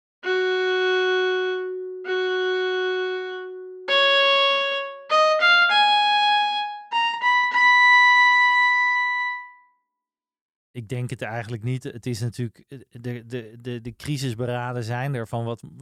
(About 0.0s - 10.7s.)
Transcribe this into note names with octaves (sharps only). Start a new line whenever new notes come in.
F#4
F#4
C#5
D#5
F5
G#5
A#5
B5
B5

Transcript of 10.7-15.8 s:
Ik denk het eigenlijk niet. Het is natuurlijk de, de, de, de crisisberaden zijn er van wat